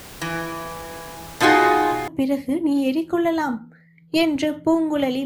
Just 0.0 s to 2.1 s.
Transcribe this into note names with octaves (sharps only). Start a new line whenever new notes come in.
E3
B2 D#4 F4 F#4 G#4